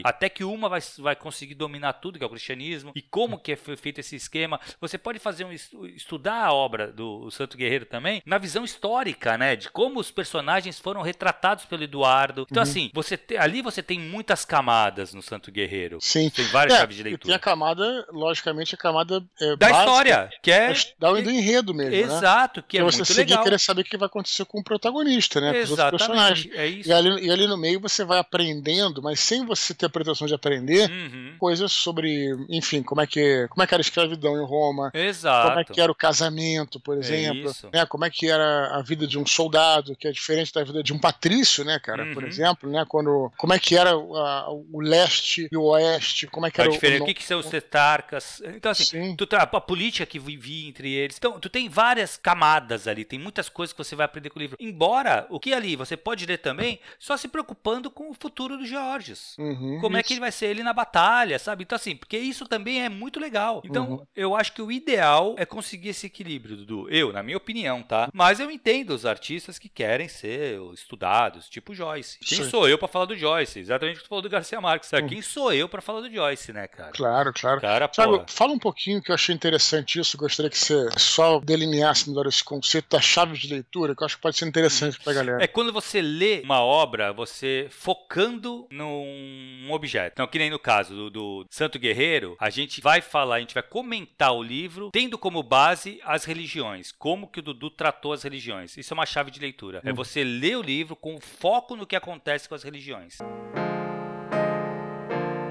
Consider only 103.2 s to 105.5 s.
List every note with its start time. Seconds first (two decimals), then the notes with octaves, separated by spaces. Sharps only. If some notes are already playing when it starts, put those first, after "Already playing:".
Already playing: A#2 G#3 F5
103.54 D3 F3 G#3
104.31 D3 F3 G#3 D#5
105.10 D3 F3 A#3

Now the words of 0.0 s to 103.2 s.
Até que uma vai, vai conseguir dominar tudo, que é o cristianismo, e como que é feito esse esquema. Você pode fazer um estudar a obra do Santo Guerreiro também na visão histórica, né? De como os personagens foram retratados pelo Eduardo. Então, uhum. assim, você te, ali você tem muitas camadas no Santo Guerreiro. Sim. Tem várias é, chaves de leitura. Tem a camada, logicamente, a camada é, da básica, história, que é da do enredo mesmo, né? Exato, né? que é você muito seguir legal. querer saber o que vai acontecer com o protagonista, né? Exatamente, com os outros personagens. É isso. E ali, e ali no meio você vai aprendendo, mas sem você ter a pretensão de aprender, uhum. coisas sobre, enfim, como é que como é que era a escravidão em Roma, Exato. como é que era o casamento, por é exemplo, é né? Como é que era a vida de um soldado, que é diferente da vida de um patrício, né, cara? Uhum. Por exemplo, né? Quando como é que era a, o leste e o oeste, como é que era a diferença, o, o que, que são os tetarcas. Então assim, tu, a, a política que vivia entre eles. Então, tu tem várias camadas ali, tem muitas coisas que você vai aprender com o livro. Embora o que ali você pode ler também, só se preocupando com o futuro do Georges. Uhum, como isso. é que ele vai ser ele na batalha, sabe? Então assim, porque isso também é muito legal. Então, uhum. eu acho que o ideal é conseguir esse equilíbrio, Dudu. Eu, na minha opinião, tá? Mas eu entendo os artistas que querem ser estudados, tipo Joyce. Quem Sim. sou eu para falar do Joyce? Exatamente o que tu falou do Garcia Marques. Uhum. Quem sou eu para falar do Joyce, né, cara? Claro, claro. Cara, Thiago, fala um pouquinho que eu achei interessante isso. Gostaria que você só delineasse melhor esse conceito da chave de leitura, que eu acho que pode ser interessante pra galera. É quando você lê uma obra, você focando num objeto. Então, que nem no caso do, do Santo Guerreiro, a gente vai falar, a gente vai comentar o livro, tendo como base as religiões. Como que o Dudu tratou as religiões. Isso é uma chave de leitura. É uhum. É você ler o livro com foco no que acontece com as religiões.